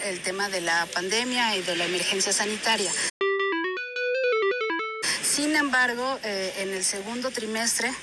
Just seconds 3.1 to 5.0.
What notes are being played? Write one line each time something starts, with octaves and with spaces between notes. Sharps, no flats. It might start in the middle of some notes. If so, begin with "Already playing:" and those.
G4
G4
E4
F#4
B4
B4
C5
B4
A4
G4
B4
A4
E4
A4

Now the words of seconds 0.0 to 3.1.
el, tema de la pandemia y de la emergencia sanitaria.